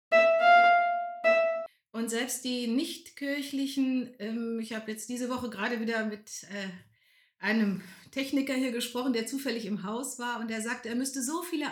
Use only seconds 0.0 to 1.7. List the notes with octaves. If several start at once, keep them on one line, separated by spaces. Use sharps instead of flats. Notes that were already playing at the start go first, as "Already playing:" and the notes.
E5
F5
E5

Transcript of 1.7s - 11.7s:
Und selbst die nicht kirchlichen, ähm, ich habe jetzt diese Woche gerade wieder mit äh, einem Techniker hier gesprochen, der zufällig im Haus war und der sagte, er müsste so viele